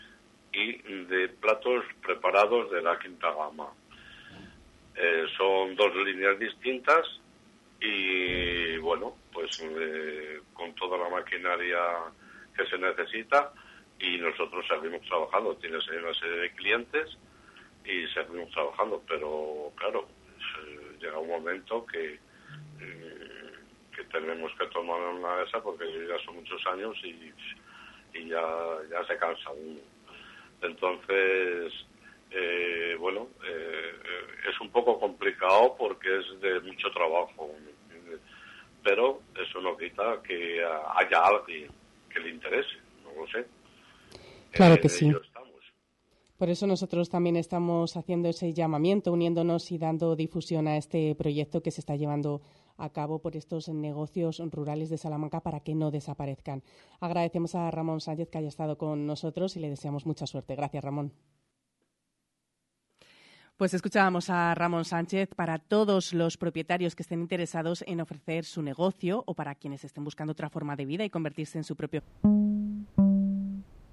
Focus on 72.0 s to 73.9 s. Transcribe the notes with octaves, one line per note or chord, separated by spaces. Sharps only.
G#3
G3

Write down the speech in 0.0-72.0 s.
y de platos preparados de la quinta gama. Eh, son dos líneas distintas y bueno, pues eh, con toda la maquinaria que se necesita y nosotros seguimos trabajando. Tienes una serie de clientes y seguimos trabajando, pero claro, eh, llega un momento que, eh, que tenemos que tomar una de esas porque ya son muchos años y, y ya, ya se cansa uno. Entonces, eh, bueno, eh, eh, es un poco complicado porque es de mucho trabajo, pero eso no quita que haya alguien que le interese, no lo sé. Claro Eh, que en sí. ello estamos. Por eso nosotros también estamos haciendo ese llamamiento, uniéndonos y dando difusión a este proyecto que se está llevando a cabo por estos negocios rurales de Salamanca para que no desaparezcan. Agradecemos a Ramón Sánchez que haya estado con nosotros y le deseamos mucha suerte. Gracias, Ramón. Pues escuchábamos a Ramón Sánchez para todos los propietarios que estén interesados en ofrecer su negocio o para quienes estén buscando otra forma de vida y convertirse en su propio